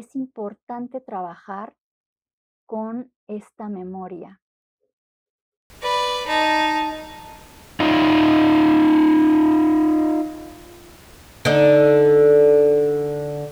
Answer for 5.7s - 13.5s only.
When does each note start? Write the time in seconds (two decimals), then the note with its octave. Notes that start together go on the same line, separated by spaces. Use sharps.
5.82 B4 D5
6.27 D#4 A5
7.80 D#4 F4
11.45 D3 D#4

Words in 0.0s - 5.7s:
es importante trabajar con esta memoria,